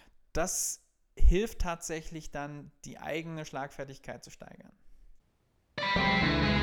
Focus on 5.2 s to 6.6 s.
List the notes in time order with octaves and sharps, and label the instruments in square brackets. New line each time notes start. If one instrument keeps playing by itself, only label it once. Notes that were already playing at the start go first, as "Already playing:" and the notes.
[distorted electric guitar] D5 B5
[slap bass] F#3 G#3 [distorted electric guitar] G4 C5
[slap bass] C#2 A3 D4 [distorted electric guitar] E3
[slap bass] C#2 B2 [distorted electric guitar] G#3 G#5